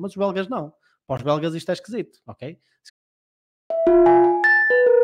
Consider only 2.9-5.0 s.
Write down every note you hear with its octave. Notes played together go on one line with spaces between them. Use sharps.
E5
F4
G#5
G#5
A6
B4
A#4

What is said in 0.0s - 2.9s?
mas os belgas não. Para os belgas isto é esquisito, ok? Se